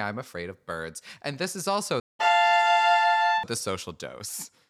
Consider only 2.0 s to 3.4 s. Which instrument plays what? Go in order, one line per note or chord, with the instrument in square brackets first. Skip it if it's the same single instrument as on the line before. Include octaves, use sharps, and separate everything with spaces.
[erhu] F5 [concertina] A5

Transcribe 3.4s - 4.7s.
the social dose.